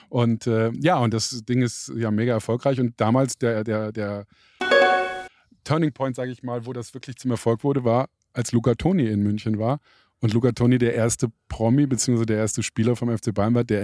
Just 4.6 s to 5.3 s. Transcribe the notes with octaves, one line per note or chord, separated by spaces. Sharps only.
F#4
C#5
F#4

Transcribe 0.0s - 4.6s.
Und äh, ja, und das Ding ist ja mega erfolgreich. Und damals der, der, der